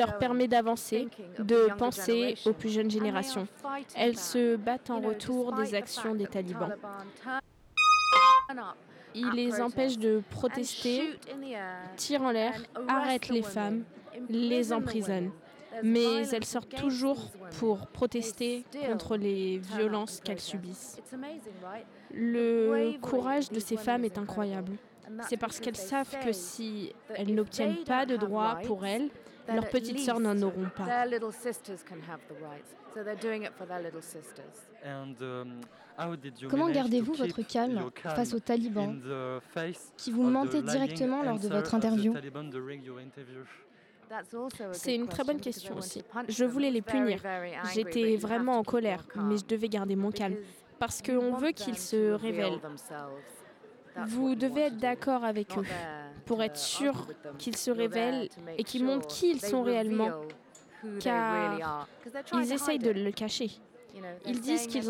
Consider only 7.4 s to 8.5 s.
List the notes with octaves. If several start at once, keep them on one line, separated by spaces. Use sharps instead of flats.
D#6
C5 C6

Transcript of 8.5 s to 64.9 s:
Ils les empêchent de protester, tirent en l'air, arrêtent les femmes, les emprisonnent. mais elles sortent toujours pour protester contre les violences qu'elles subissent. Le courage de ces femmes est incroyable. C'est parce qu'elles savent que si elles n'obtiennent pas de droits pour elles, leurs petites sœurs n'en auront pas. Comment gardez-vous votre calme face aux talibans qui vous mentaient directement lors de votre interview? C'est une très bonne question aussi. Je voulais les punir. J'étais vraiment en colère, mais je devais garder mon calme parce qu'on veut qu'ils se révèlent. Vous devez être d'accord avec eux pour être sûr qu'ils se révèlent et qu'ils montrent qui ils sont réellement, car ils essayent de le cacher. Ils disent qu'ils